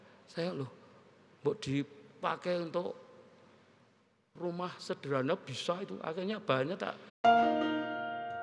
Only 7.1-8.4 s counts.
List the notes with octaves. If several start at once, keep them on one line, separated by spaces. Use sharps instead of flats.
A#3 F5
D#4
D#4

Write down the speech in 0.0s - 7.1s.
saya loh mau dipakai untuk rumah sederhana bisa itu. Akhirnya banyak tak